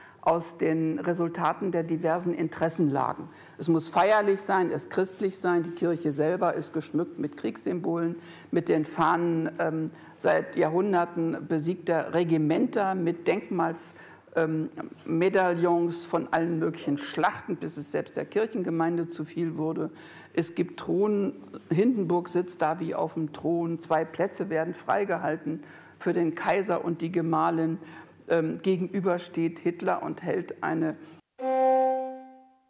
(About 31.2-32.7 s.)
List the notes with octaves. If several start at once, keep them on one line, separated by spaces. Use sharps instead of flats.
C4